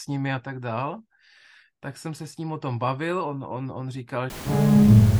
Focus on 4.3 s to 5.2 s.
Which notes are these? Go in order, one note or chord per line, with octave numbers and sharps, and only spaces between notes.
D3 G#3
F#1 A2